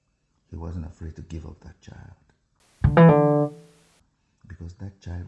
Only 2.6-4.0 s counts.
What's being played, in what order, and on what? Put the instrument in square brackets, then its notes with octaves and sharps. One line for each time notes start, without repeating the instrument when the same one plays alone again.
[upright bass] D3
E3
D3